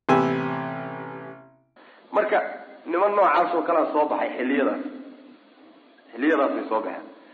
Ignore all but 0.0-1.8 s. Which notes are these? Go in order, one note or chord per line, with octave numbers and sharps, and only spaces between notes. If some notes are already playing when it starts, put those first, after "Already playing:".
A1 C3 B3 G4 G#5 E6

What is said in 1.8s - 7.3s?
marka niman noocaas oo kalea soo baxay xiliyadaas xiliyadaasay soo baxeen